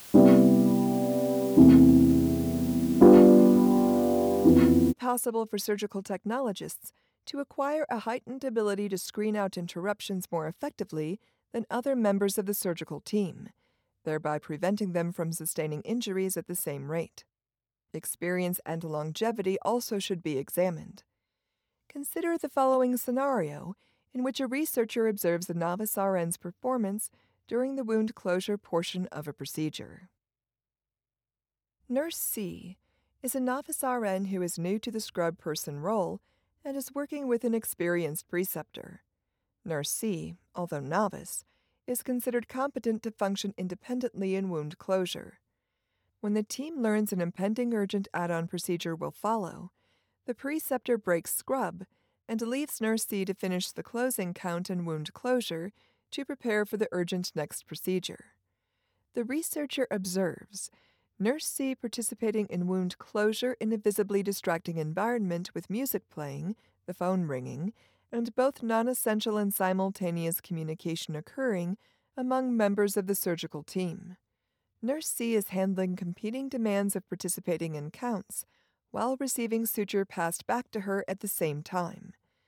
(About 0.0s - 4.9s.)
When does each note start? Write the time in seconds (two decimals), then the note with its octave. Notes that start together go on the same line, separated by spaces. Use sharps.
0.14 C3 G3 B3 E4
1.57 E2 C3 E3 A3 C4
3.00 G3 B3 D4 F4
4.44 F2 E3 B3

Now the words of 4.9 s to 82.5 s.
possible for surgical technologists to acquire a heightened ability to screen out interruptions more effectively than other members of the surgical team, thereby preventing them from sustaining injuries at the same rate. Experience and longevity also should be examined. Consider the following scenario in which a researcher observes a novice RN's performance during the wound closure portion of a procedure. Nurse C is a novice RN who is new to the scrub person role and is working with an experienced preceptor. Nurse C, although novice, is considered competent to function independently in wound closure. When the team learns an impending urgent add on procedure will follow, the preceptor breaks scrub and leaves Nurse C to finish the closing count and wound closure to prepare for the urgent next procedure. The researcher observes Nurse C participating in wound closure in a visibly distracting environment with music playing, the phone ringing, and both non essential and simultaneous communication occurring among members of the surgical team. Nurse C is handling competing demands of participating in counts while receiving suture passed back to her at the same time.